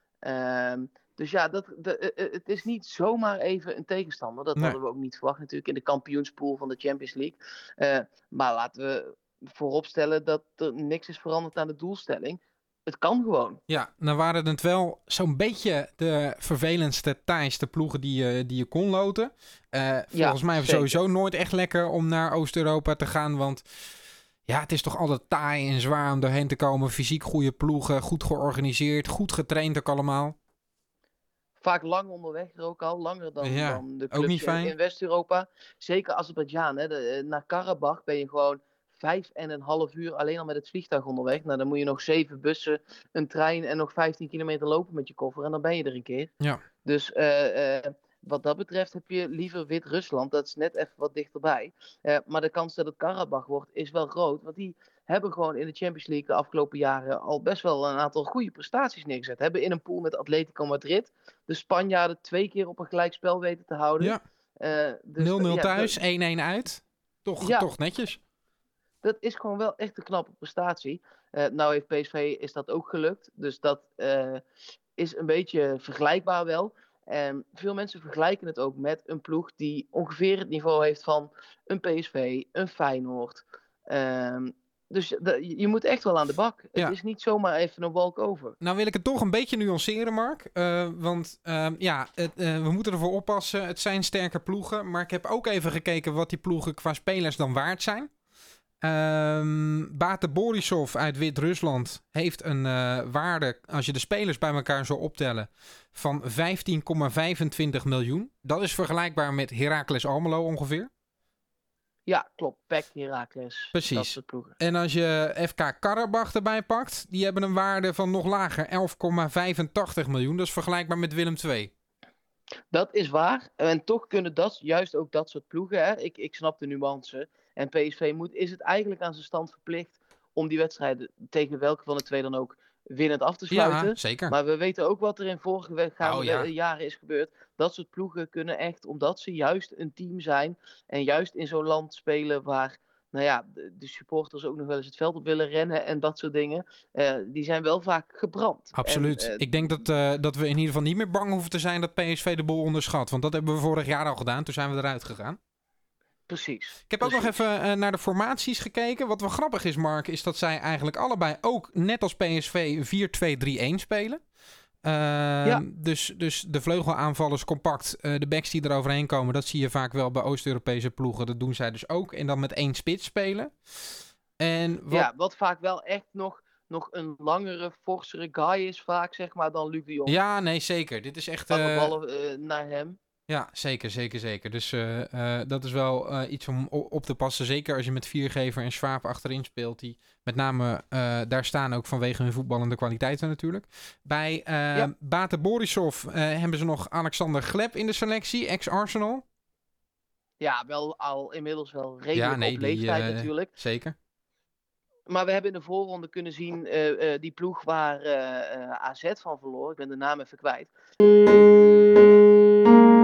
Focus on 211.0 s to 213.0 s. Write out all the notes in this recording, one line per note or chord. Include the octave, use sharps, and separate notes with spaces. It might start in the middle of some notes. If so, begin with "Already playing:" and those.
Already playing: G#3
G#3
G#3
A#3